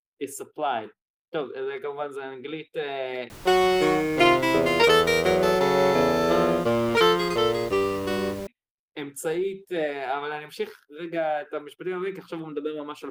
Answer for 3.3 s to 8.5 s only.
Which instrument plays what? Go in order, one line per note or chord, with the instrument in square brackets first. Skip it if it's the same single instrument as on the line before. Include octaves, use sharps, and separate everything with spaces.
[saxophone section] F#3 F#4
D#3
C3 F4
E4
E2
F4
A#4
E2 A4
A#4
F#3 A#4
A4
C#3 A4
E2
F3
A#2
A#4
F3 A4
G#4
G#4
A#2 A4
G#4
G2 G4
G3 F#4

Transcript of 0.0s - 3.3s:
is supplied. טוב, זה כמובן זה אנגלית